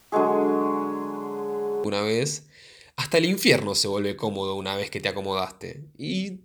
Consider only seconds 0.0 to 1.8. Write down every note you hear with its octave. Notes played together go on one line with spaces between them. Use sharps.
D3 F#3 G#3 G#4